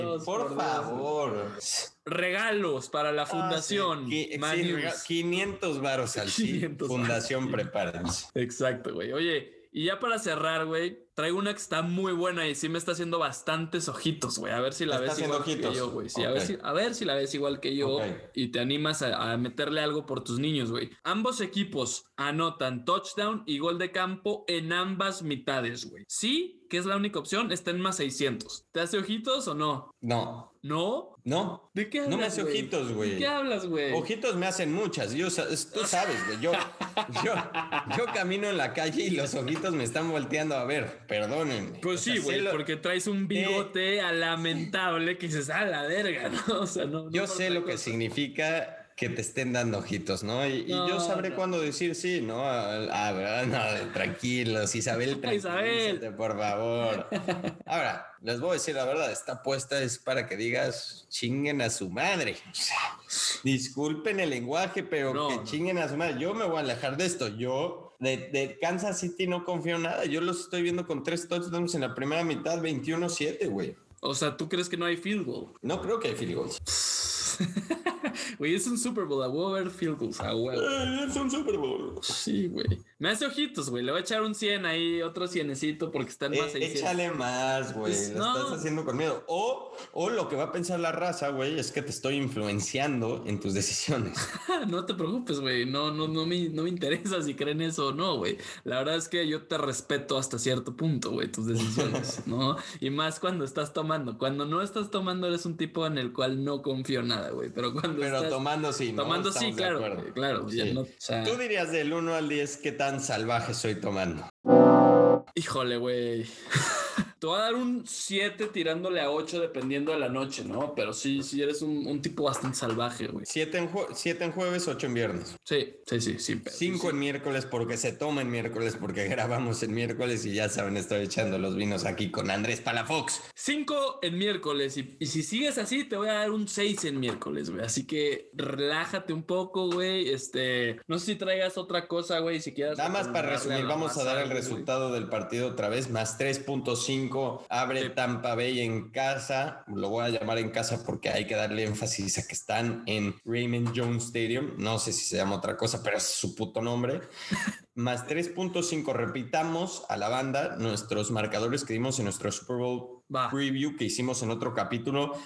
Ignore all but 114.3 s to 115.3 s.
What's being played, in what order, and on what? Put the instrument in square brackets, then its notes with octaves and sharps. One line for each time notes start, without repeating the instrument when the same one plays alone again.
[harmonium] B2 E3 F#3 B3 C4 D4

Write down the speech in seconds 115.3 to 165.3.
híjole, güey. Te voy a dar un 7 tirándole a 8 dependiendo de la noche, ¿no? Pero sí, sí eres un, un tipo bastante salvaje, güey. 7 en, jue- siete en jueves, 8 en viernes. Sí, sí, sí, sí. pero- 5 en miércoles porque se toma en miércoles porque grabamos en miércoles y ya saben, estoy echando los vinos aquí con Andrés Palafox. 5 en miércoles y, y si sigues así te voy a dar un 6 en miércoles, güey. Así que relájate un poco, güey. Este, no sé si traigas otra cosa, güey, si quieras. Nada más para resumir, vamos a dar el güey. resultado del partido otra vez, más 3.5, abre. Tampa Bay en casa, lo voy a llamar en casa porque hay que darle énfasis a que están en Raymond Jones Stadium, no sé si se llama otra cosa, pero es su puto nombre. más 3.5. Repitamos a la banda nuestros marcadores que dimos en nuestro Super Bowl preview que hicimos en otro capítulo.